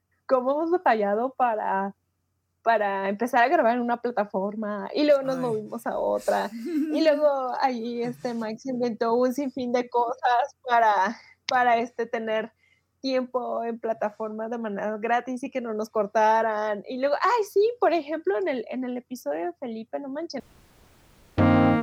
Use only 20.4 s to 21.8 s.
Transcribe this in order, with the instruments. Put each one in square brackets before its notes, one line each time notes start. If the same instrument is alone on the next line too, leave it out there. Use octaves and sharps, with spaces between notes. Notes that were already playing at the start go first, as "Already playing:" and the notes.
[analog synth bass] G2 [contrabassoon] D#3 [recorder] A#3 [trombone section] C4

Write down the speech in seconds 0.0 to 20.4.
cómo hemos batallado para para empezar a grabar en una plataforma y luego nos movimos a otra y luego ahí este Mike se inventó un sinfín de cosas para para este, tener tiempo en plataformas de manera gratis y que no nos cortaran. Y luego, ay, sí, por ejemplo, en el, en el episodio de Felipe, no manches,